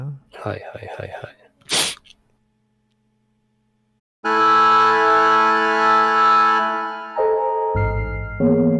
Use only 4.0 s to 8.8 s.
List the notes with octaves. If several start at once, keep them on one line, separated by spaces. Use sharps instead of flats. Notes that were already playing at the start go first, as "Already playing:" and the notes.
A3 E4 A4 G#5 F6 F#6
A4 C5 D#5 G#5 A#5
A1 G#2 F6 C7
E3 A#3 B3 G#4 C#5